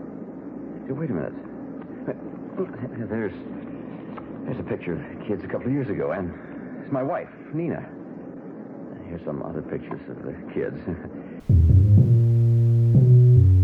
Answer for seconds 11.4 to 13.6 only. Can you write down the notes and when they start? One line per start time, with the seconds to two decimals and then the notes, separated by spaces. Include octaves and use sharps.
11.49 F#2
11.55 E2
11.69 F#2
11.83 G#2
11.98 A#2
12.95 B2
13.36 F#2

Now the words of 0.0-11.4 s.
Wait a minute. There's, there's a picture of the kids a couple of years ago, and it's my wife, Nina. Here's some other pictures of the kids.